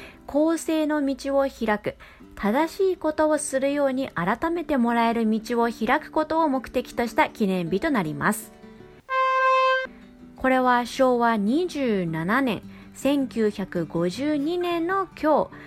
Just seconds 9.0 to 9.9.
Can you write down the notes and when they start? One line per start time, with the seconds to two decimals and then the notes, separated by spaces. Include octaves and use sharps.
9.10 C5
9.41 C5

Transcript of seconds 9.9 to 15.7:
これは昭和27年 1952年の今